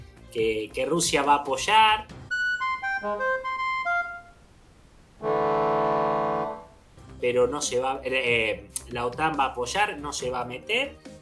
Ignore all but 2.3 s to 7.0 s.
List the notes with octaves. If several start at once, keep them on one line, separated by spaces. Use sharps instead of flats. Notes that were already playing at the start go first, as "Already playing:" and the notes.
F#6
C6
G5
G#3
C5
C6
C6
F5
D3 E3 A3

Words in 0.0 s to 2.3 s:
que, Rusia va a apoyar,